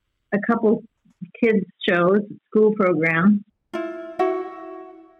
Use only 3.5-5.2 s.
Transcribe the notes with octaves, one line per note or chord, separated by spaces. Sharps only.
E4 F4
E4 F#4 F#5